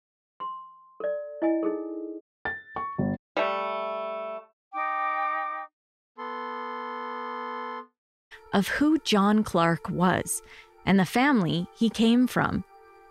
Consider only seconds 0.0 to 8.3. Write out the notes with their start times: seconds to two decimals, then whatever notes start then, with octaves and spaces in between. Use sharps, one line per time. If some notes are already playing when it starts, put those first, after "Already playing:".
0.40 C6
1.00 A4 D5
1.42 E4 D#5 G#5
1.63 D#4 G#4 A4
2.45 A6
2.76 C#6
2.98 G1
3.37 G3 A3
4.73 D#4 G5 D6
6.18 B3 A4 C6